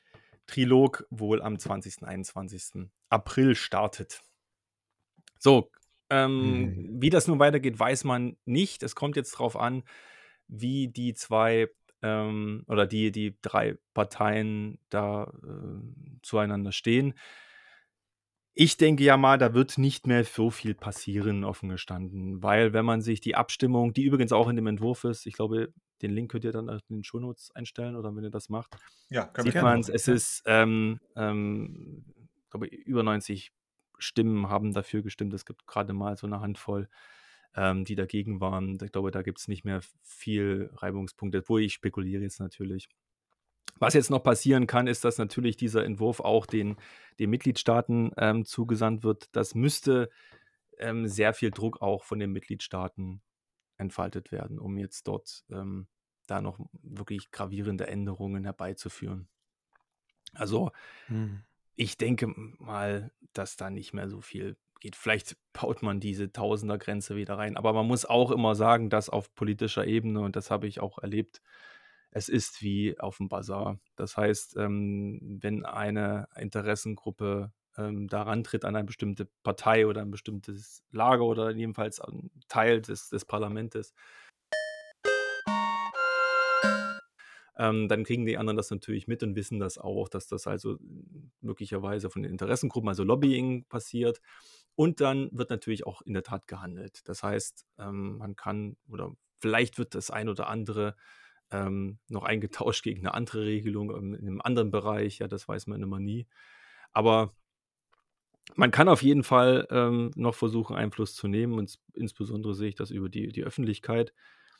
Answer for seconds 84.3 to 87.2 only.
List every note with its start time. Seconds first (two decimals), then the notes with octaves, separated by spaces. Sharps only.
84.52 D#5 A6
85.05 G#4 C5 G6
85.47 G#3 A#5 C#6
85.95 C5 F6
86.62 G#3 C#5 G6